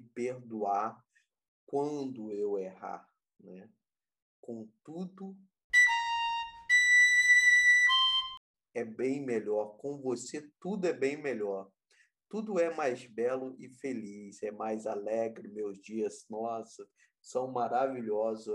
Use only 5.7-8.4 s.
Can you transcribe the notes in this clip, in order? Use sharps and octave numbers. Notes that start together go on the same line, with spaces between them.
B6
A#5
B6
C6